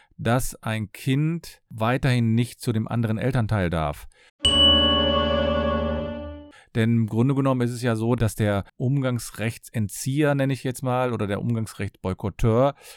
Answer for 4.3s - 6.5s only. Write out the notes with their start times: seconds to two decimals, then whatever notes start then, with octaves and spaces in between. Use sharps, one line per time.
4.45 D#2 C#3 A3 D4 C#5 F#7